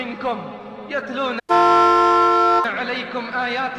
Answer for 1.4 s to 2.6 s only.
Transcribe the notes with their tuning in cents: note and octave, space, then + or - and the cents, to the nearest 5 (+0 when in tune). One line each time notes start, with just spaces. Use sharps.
F4 +0 A4 +40